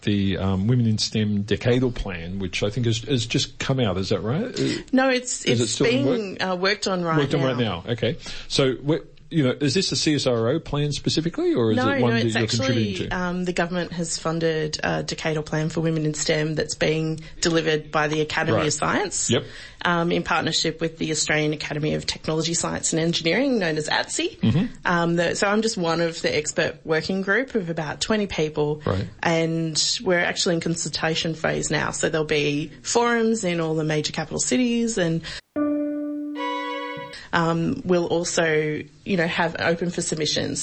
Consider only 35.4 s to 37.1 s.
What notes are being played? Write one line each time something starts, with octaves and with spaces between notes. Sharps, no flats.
D4
B4 C#5